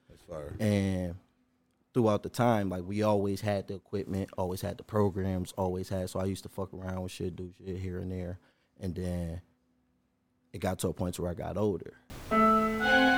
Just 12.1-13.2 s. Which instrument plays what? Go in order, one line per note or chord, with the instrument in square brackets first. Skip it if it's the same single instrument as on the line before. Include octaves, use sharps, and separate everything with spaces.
[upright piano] A3 [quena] E6
[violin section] C4 F#5 G#5 [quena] F#6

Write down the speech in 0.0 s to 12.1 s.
That's fire. And throughout the time, like we always had the equipment, always had the programs, always had. So I used to fuck around with shit, do shit here and there, and then it got to a point where I got older,